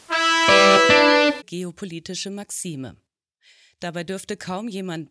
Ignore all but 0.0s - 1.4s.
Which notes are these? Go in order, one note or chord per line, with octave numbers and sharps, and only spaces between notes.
E4
G4 B4 D5
D4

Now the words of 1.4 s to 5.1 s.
geopolitische Maxime. Dabei dürfte kaum jemand